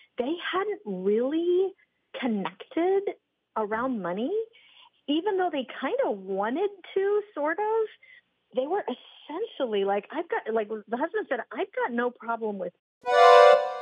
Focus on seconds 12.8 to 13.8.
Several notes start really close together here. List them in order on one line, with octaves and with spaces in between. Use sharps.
B4 F#5 D5 F5 C5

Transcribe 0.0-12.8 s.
they hadn't really connected around money, even though they kind of wanted to, sort of they were essentially like, I've got, like the husband said, I've got no problem with